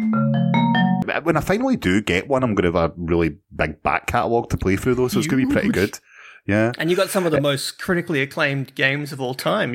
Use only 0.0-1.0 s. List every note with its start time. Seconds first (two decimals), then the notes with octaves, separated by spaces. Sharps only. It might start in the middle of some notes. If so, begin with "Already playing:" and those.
Already playing: A3
0.13 C#3
0.34 F3
0.54 A#3
0.75 F#3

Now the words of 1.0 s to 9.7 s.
But When I finally do get one, I'm going to have a really big back catalogue to play through, though, so it's going to be pretty Huge. good. Yeah. And you've got some of the most critically acclaimed games of all time.